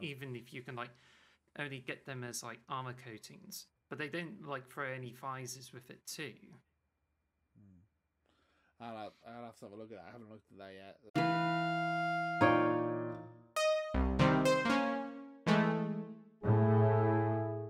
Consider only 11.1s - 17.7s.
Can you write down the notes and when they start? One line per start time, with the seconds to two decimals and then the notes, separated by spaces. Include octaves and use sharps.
11.16 E3 B4 F5
12.41 A#2 D#4 C#5 D5 G5
13.56 D#5
13.94 C2
14.19 C3 D#3 G3 C4
14.45 C5
14.65 A#3 C#4
15.46 E3 G#3 A3
16.44 A2 E4 G#4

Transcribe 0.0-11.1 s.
even if you can like only get them as like armor coatings. But they don't like throw any visors with it too. I'll have, I'll have to have a look at that. I haven't looked at that yet.